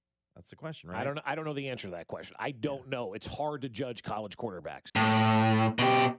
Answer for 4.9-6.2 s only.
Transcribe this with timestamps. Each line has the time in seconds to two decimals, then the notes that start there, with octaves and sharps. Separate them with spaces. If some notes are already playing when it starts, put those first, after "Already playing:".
4.96 A2
5.79 B2 G4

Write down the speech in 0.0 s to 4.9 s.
That's the question, right? I don't. know- I don't know the answer to that question. I don't know. It's hard to judge college quarterbacks.